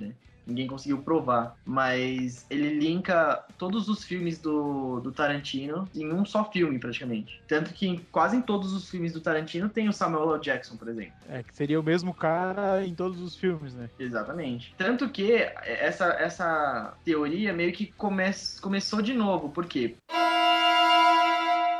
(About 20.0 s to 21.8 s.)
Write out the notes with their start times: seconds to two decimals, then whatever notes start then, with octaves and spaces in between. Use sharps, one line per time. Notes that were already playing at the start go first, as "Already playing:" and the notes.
20.11 E4 F5